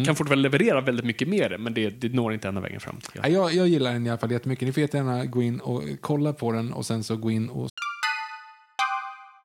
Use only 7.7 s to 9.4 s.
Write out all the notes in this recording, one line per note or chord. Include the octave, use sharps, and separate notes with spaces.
D6 F6
A5 D#6 F#6 B6 C7 D#7
G5 C6 D6 D#6 F#6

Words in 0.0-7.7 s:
kan fortfarande leverera väldigt mycket mer, men det, det når inte ända vägen fram. Ja, jag, jag gillar den i alla fall jättemycket. Ni får jättegärna gå in och kolla på den och sen så gå in och